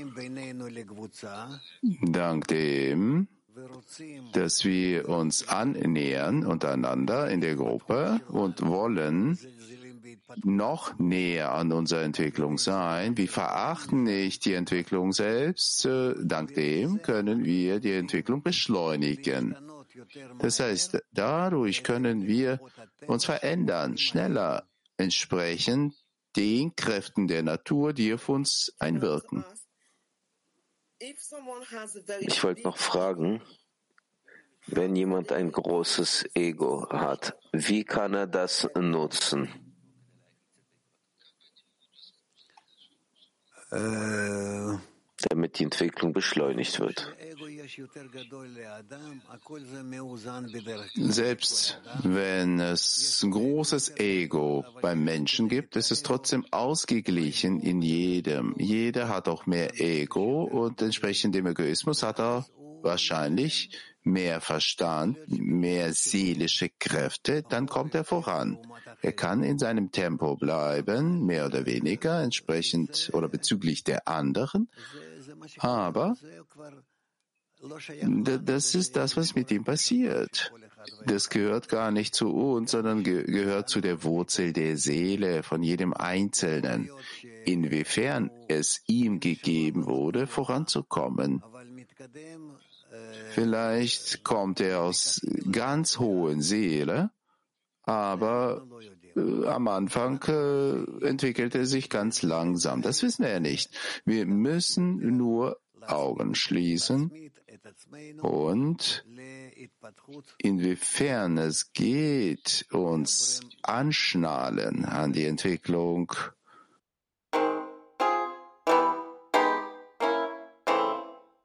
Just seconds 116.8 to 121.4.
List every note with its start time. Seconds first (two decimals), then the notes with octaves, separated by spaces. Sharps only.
117.33 D#3 G#3 C4
118.00 C4 F4 G#4
118.67 E3 G3 B3
119.34 G#3 B3 D#4 G4
120.00 A#3 C#4 E4
120.67 C#3 E3 A3 C4